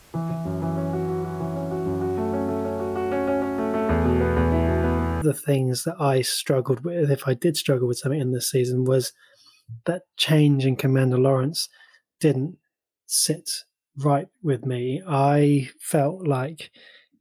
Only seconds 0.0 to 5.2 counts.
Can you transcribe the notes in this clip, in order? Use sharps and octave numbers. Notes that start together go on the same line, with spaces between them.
E3
E3
F#2
E3
C#4
F#4
F#4
F#4
E3
C#4
F#4
F#2
F#4
A3
C#4
A3
C#4
F#4
F#4
C#4
C#4
C#4
A3
A3
E2
B2
B3
E2
E4
B2
B3
B3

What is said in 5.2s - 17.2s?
the things that I struggled with, if I did struggle with something in this season, was that change in Commander Lawrence didn't sit right with me. I felt like